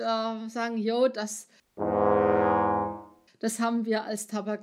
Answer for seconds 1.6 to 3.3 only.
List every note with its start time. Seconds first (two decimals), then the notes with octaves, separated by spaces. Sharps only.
1.79 E2 G#2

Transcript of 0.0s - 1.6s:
äh, sagen, jo, das,